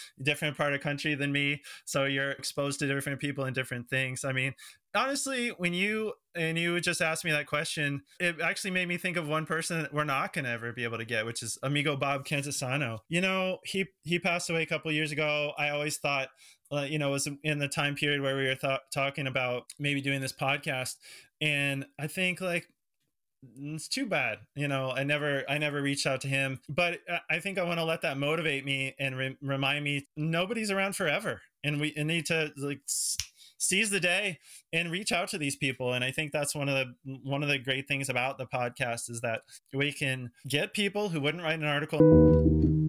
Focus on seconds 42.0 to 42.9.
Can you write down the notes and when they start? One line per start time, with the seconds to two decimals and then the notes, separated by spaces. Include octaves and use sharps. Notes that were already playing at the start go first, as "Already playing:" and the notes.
Already playing: D#3 B4
42.11 D#2
42.28 D#2
42.45 D#3
42.63 D#3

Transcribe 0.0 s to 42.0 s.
different part of country than me so you're exposed to different people and different things. I mean honestly when you and you just asked me that question it actually made me think of one person that we're not going to ever be able to get which is amigo bob cantisano you know he he passed away a couple years ago. I always thought uh, you know, was in the time period where we were th- talking about maybe doing this podcast. And I think like it's too bad you know i never i never reached out to him. But i think i want to let that motivate me and re- remind me nobody's around forever. And we need to like seize the day and reach out to these people. And i think that's one of the one of the great things about the podcast is that we can get people who wouldn't write an article.